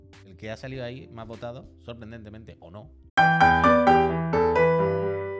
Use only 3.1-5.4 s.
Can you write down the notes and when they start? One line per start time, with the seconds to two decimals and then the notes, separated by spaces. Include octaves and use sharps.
3.17 E3 G5 G6
3.41 E2 G5 G6
3.64 B3 D5 D6
3.87 E2 G4 G5
4.10 E3
4.33 E2 A4
4.56 E3 B4
4.79 G2
5.02 G3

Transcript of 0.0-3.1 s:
el que ha salido ahí más votado, sorprendentemente o no,